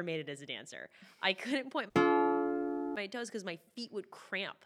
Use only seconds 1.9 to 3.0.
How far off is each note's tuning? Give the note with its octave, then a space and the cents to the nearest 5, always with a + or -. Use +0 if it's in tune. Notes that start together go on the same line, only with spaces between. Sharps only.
D4 -40 F4 +0 A4 -35